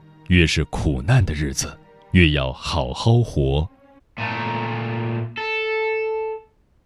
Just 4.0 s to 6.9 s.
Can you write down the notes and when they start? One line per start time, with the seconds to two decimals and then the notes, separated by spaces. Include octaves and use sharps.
4.18 A#2 A3
5.38 A4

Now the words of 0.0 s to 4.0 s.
越是苦难的日子，越要好好活。